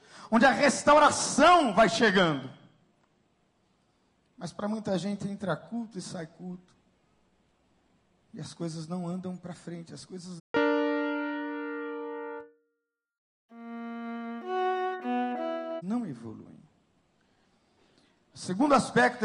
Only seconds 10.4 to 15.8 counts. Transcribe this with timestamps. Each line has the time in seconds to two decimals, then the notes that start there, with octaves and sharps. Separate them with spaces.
10.54 D4 A#4
13.55 A#3
14.44 F#4
15.03 B3
15.38 E4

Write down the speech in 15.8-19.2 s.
não evoluem. Segundo aspecto